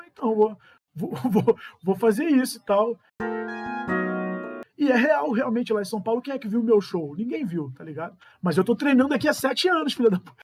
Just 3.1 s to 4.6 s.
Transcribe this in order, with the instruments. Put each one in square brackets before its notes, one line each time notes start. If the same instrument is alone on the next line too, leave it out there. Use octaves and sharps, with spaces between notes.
[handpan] A3 [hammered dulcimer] F4 G4 A#4 [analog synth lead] A4
[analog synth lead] G#5
[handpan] B3
[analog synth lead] F#3 [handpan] B3 D#4 F#4 [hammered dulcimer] C#5 D#5 F5
[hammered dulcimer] A3